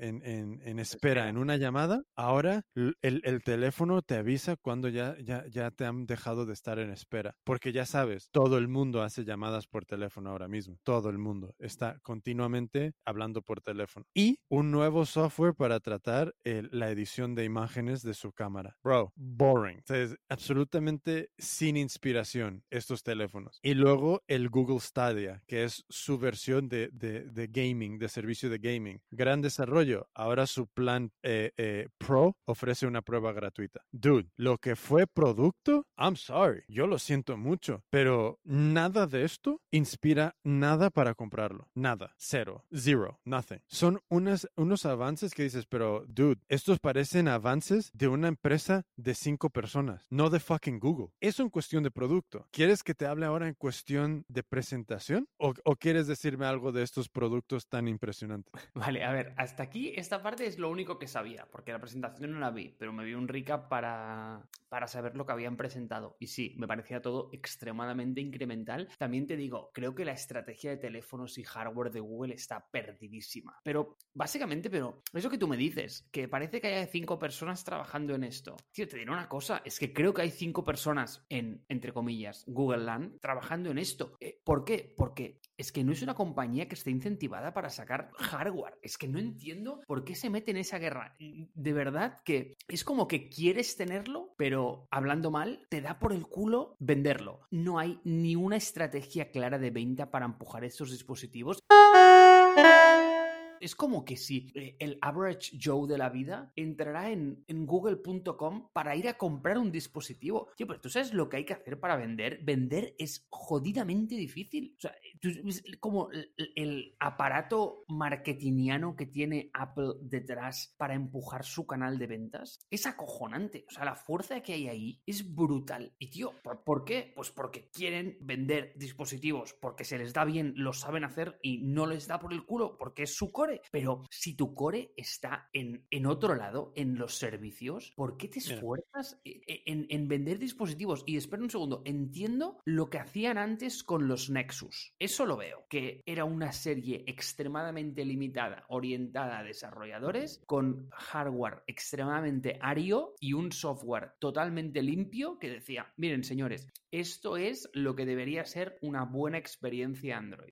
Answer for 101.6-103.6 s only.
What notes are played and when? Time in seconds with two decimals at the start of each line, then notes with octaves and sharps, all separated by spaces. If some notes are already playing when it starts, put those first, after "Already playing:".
101.70 G#4
101.94 F#4
102.57 D4
102.64 E4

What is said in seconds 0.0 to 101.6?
En, en, en espera, en una llamada. Ahora el, el teléfono te avisa cuando ya, ya, ya te han dejado de estar en espera. Porque ya sabes, todo el mundo hace llamadas por teléfono ahora mismo. Todo el mundo está continuamente hablando por teléfono. Y un nuevo software para tratar el- la edición de imágenes de su cámara. Bro, boring. O sea, es absolutamente sin inspiración estos teléfonos. Y luego el Google Stadia, que es su versión de, de, de gaming, de servicio de gaming. Gran desarrollo. Ahora su plan eh, eh, Pro ofrece una prueba gratuita. Dude, lo que fue producto, I'm sorry, yo lo siento mucho, pero nada de esto inspira nada para comprarlo. Nada. Cero. Zero. Nothing. Son unas, unos avances que dices, pero dude, estos parecen avances de una empresa de cinco personas, no de fucking Google. Eso en cuestión de producto. ¿Quieres que te hable ahora en cuestión de presentación? ¿O, o quieres decirme algo de estos productos tan impresionantes? Vale, a ver, hasta aquí esta parte es lo único que sabía, porque la presentación no la vi, pero me vi un recap para, para saber lo que habían presentado. Y sí, me parecía todo extremadamente incremental. También te digo, creo que la estrategia de teléfonos y hardware de Google está perdidísima. Pero básicamente, pero eso que tú me dices, que parece que haya cinco personas trabajando en esto. Tío, te diré una cosa, es que creo que hay cinco personas en, entre comillas, Google Land trabajando en esto. Eh, ¿Por qué? Porque es que no es una compañía que esté incentivada para sacar hardware. Es que no entiendo por qué se mete en esa guerra. De verdad que es como que quieres tenerlo, pero hablando mal, te da por el culo venderlo. No hay ni una estrategia clara de venta para empujar estos dispositivos.